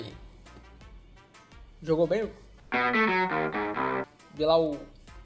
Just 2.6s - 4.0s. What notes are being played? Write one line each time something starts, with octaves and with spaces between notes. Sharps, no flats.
B2
A3
F#3
D#2
G#2
C2